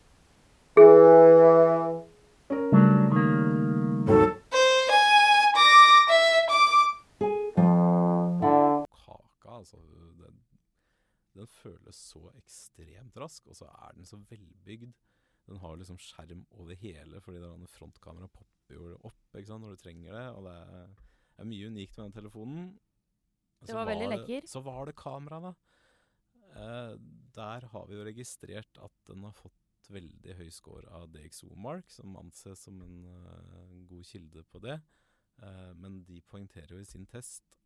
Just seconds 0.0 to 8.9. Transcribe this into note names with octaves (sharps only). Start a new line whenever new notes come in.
E3 G#4
C#4 A#4
C#3 F#3 G3 A3 D4
D#3 A#3
G#1 D#2 F#3 A4
C5
G#5
D6 A#6
E5
D6
G#4 G#5
F2 F3
D3 E4 D5 F#5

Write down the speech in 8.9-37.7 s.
kaka. altså. Den, den føles så ekstremt rask, og så er den så velbygd. Den har liksom skjerm over hele, fordi frontkameraet popper jo opp sant, når du trenger det. Og det er, er mye unikt med den telefonen. Det var, var veldig lekker. Så var det kamera, da. Eh, der har vi jo registrert at den har fått veldig høy score av DXO Mark, som anses som en uh, god kilde på det. Eh, men de poengterer jo i sin test